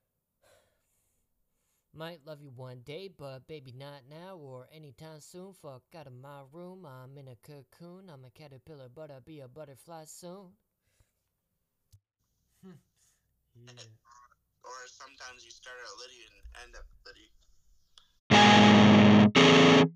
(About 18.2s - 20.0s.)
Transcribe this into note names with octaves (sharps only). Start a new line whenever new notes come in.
G#2 B2 G#3 A#3 G4 G#5
E3 C4 G#4 A4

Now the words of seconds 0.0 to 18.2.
Might love you one day, but baby, not now or anytime soon. Fuck out of my room, I'm in a cocoon. I'm a caterpillar, but I'll be a butterfly soon. yeah. Or sometimes you start out litty and end up litty.